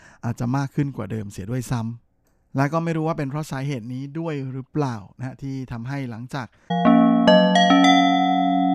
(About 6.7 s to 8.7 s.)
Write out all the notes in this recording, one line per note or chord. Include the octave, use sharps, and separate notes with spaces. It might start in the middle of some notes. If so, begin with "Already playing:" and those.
Already playing: F3 F5
A#3 C#4
F#3 D#5
F5
C#4
F#5